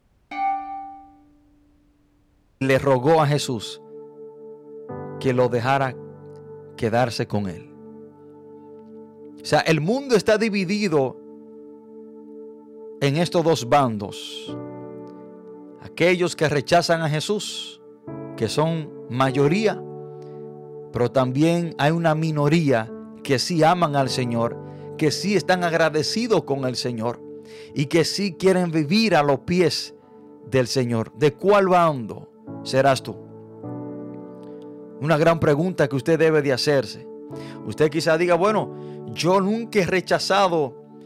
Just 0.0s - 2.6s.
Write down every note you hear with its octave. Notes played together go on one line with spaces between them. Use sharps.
D4 F#5 G5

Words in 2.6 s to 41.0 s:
le rogó a Jesús que lo dejara quedarse con Él. O sea, el mundo está dividido en estos dos bandos. Aquellos que rechazan a Jesús, que son mayoría, pero también hay una minoría que sí aman al Señor, que sí están agradecidos con el Señor y que sí quieren vivir a los pies del Señor. ¿De cuál bando serás tú? Una gran pregunta que usted debe de hacerse. Usted quizá diga, bueno, yo nunca he rechazado,